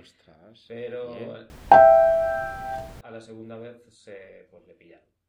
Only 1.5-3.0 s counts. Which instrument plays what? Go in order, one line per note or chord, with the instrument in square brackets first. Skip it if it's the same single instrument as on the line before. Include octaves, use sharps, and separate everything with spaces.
[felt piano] E5 G5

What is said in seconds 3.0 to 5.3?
a la segunda vez se, pues le pillaron.